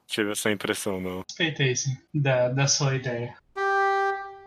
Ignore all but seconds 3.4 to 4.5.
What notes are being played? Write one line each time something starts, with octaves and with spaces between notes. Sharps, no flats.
G4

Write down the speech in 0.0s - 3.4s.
Tive essa impressão, não. Respeitei, sim, da, da sua ideia.